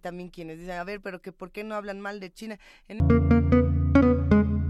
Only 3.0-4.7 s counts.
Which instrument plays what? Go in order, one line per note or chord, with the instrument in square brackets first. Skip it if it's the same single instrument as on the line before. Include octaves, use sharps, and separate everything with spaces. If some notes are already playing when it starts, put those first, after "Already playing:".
Already playing: [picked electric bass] E2 C#3
A#3
A#3
B3
C#4
B3
G#3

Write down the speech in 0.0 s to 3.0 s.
también quienes dicen, a ver, pero que por qué no hablan mal de China. En